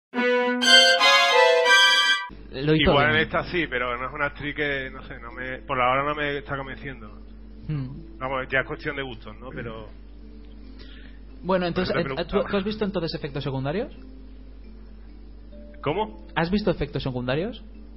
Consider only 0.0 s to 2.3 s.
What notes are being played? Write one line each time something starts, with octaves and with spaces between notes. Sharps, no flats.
B3
C5 F5 F#6 G6
C#5 F5 F#5 G#5 C6 D#6
B4 C5 E5 A5
B5 D6 G6 G#6